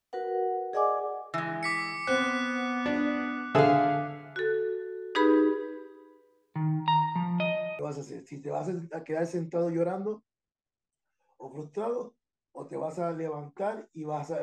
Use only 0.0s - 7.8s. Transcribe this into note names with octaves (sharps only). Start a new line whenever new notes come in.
F#4 A#4 B4 F#5
G#4 D5 D#5 F#5 G#5 D6
E3 G#3
D6 B6 C#7
B3 C4 C5 F#6
D4
D3 G#4 A4 E5 F5
F#4 A4
D#4 G4 G#4 B4 B5
D#3
A#5
F3
D#5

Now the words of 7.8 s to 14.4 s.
vas a hacer. Si te vas a quedar sentado llorando o frustrado, o te vas a levantar y vas a